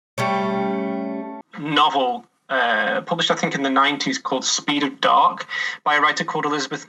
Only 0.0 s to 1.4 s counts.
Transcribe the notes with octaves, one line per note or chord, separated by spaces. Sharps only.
G3 A3 C#4